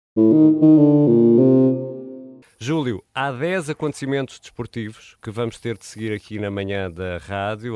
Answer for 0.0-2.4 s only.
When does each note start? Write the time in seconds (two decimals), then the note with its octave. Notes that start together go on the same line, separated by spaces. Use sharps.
0.17 A2
0.32 D#3
0.62 D#3
0.77 D3
1.07 A#2
1.38 C3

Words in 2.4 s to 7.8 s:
Júlio, há 10 acontecimentos desportivos que vamos ter de seguir aqui na manhã da Rádio